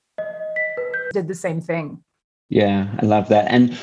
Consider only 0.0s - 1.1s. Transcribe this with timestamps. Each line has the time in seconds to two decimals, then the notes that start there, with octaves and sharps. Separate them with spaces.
0.18 D#5
0.56 B6
0.77 B4
0.94 G6